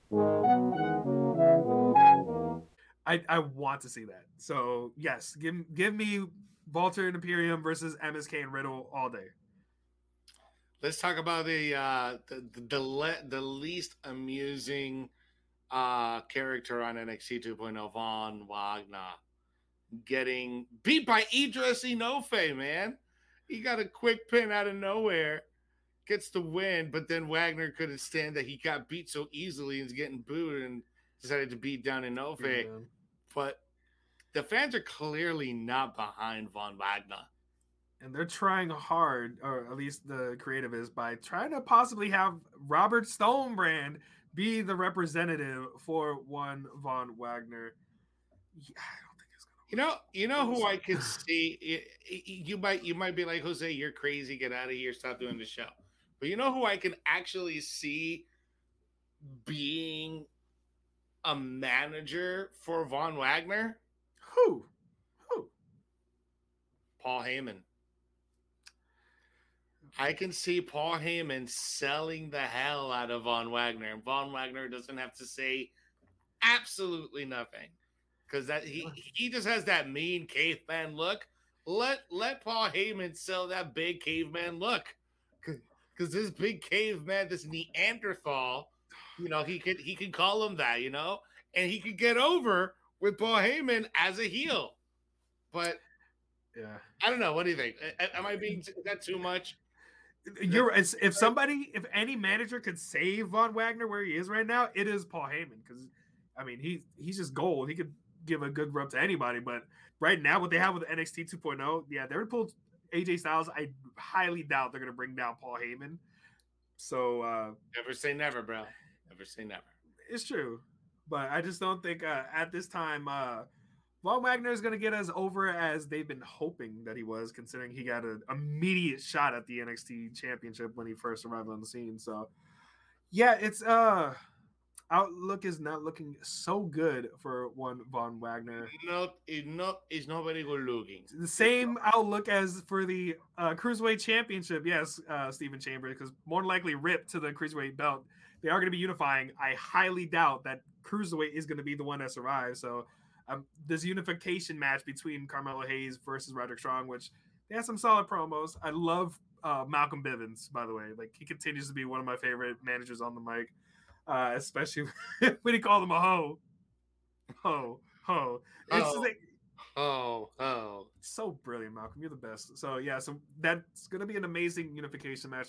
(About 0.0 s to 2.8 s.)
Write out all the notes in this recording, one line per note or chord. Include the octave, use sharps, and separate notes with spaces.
G#2 D#3 G#3
B2 F#3 B3 F#5
E2 D#3 G#3 F#5
C#3 F#3 A#3
C#3 E3 B3 E5
A#2 G#3 B3
F#2 C#3 E3 G#5
E2 D#3 A#3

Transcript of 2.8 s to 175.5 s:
I I want to see that. So yes, give give me Walter and Imperium versus MSK and Riddle all day. Let's talk about the uh, the the the, le- the least amusing uh, character on NXT 2.0, Von Wagner, getting beat by Idris Enofe. Man, he got a quick pin out of nowhere, gets the win, but then Wagner couldn't stand that he got beat so easily and is getting booed and decided to beat down Enofe. Yeah. But the fans are clearly not behind Von Wagner and they're trying hard, or at least the creative is, by trying to possibly have Robert Stonebrand be the representative for one Von Wagner. Yeah, I don't think it's gonna. You know, you know who I could see. You might, you might be like Jose, you're crazy. Get out of here. Stop doing the show. But you know who I can actually see being a manager for Von Wagner? Who? Who? Paul Heyman. I can see Paul Heyman selling the hell out of Von Wagner, and Von Wagner doesn't have to say absolutely nothing because that he he just has that mean caveman look. Let let Paul Heyman sell that big caveman look, because this big caveman, this Neanderthal, you know, he could he could call him that, you know, and he could get over with Paul Heyman as a heel. But yeah, I don't know. What do you think? Am I being that too much? You're if somebody, if any manager could save Von Wagner where he is right now, it is Paul Heyman because I mean he he's just gold. He could give a good rub to anybody, but right now what they have with NXT 2.0, yeah, they're gonna pull AJ Styles. I highly doubt they're gonna bring down Paul Heyman. So uh never say never, bro. Never say never. It's true, but I just don't think uh, at this time. uh Von Wagner is going to get us over as they've been hoping that he was, considering he got an immediate shot at the NXT championship when he first arrived on the scene. So, yeah, it's uh outlook is not looking so good for one Von Wagner. Not it's not it's not very good looking. The same outlook as for the uh, cruiserweight championship. Yes, uh, Stephen Chambers, because more likely ripped to the cruiserweight belt. They are going to be unifying. I highly doubt that cruiserweight is going to be the one that survives. So um, this unification match between Carmelo Hayes versus Roderick Strong, which they had some solid promos. I love uh, Malcolm Bivens, by the way. Like he continues to be one of my favorite managers on the mic, uh, especially when he called him a hoe. Ho, ho. It's oh. Like, oh, oh. So brilliant, Malcolm. You're the best. So yeah, so that's gonna be an amazing unification match.